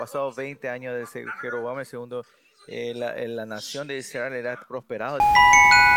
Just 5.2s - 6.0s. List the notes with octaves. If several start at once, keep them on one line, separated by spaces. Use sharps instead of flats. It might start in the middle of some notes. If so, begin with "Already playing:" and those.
Already playing: G#5
B5 B6
C#7
F#6 D#7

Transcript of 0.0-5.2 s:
pasados 20 años de Jeroboam el segundo eh, la, la, nación de Israel era prosperada,